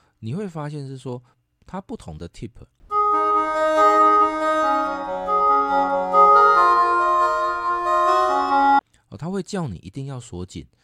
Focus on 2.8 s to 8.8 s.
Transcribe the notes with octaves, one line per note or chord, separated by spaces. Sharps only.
G#4
D#4
D#4
D#5
G#4
D#4
D#4
D#5
C#4
F#3
F#3
G#4
C#4
F#3
F#3
G#4
A#4
F4
F4
D#5
A#4
F4
F4
D#5
F#4
C#4
C#4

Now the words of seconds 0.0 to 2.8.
你会发现是说 它不同的 tip